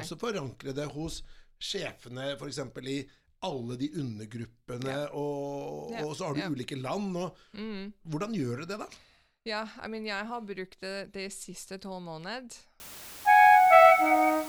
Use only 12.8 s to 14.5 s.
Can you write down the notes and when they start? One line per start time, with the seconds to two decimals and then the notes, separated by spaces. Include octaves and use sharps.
13.27 F#5 G#5
13.71 E5
14.02 D#4